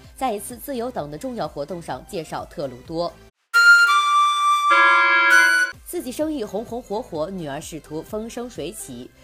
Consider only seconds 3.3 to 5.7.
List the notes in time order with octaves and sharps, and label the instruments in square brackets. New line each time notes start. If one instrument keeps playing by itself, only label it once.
[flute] F6
D6
[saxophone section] E4 F4 C#5
[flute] F#6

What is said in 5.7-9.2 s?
自己生意红红火火，女儿仕途风生水起，